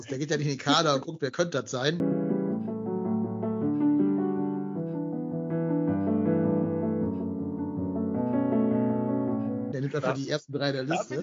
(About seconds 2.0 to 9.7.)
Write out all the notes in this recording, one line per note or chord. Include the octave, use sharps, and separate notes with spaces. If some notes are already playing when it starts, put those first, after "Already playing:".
Already playing: C#3 E3 G3 C#4
C#3
G3
A2
A3
F#3
A2
A2
A3
D3
D4
G3
F#4
D3
D4
E3
D4
B3
E3
E3
D4
G2
A3
E3
G2
G2
A3
F#2
A3
D3
D4
F#2
A3
B2
C#4
A3
B2
B2
C#4
A2
B3